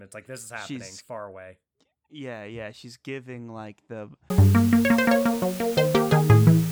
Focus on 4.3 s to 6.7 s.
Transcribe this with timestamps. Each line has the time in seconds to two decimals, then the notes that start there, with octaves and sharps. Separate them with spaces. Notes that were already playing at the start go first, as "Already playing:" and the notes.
Already playing: F#3 G#4
4.38 G2
4.55 A#3
4.73 A#3
4.85 C#5
4.90 A#3
4.98 C5
5.07 A#3 C#5
5.25 A#3
5.42 F#3
5.60 A#3
5.77 D#3 C5
5.95 A#3 G4
6.11 D#3 G#4
6.30 A2 G#4
6.47 E3